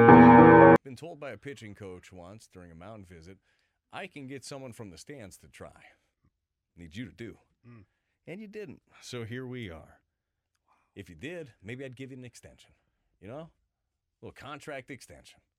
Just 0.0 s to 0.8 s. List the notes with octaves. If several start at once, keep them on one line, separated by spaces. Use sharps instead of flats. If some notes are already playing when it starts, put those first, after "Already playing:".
Already playing: A#2
E2
E3
C#5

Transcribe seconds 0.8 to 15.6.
Been told by a pitching coach once during a mountain visit, I can get someone from the stands to try. Need you to do. Mm. And you didn't. So here we are. If you did, maybe I'd give you an extension. You know? A little contract extension.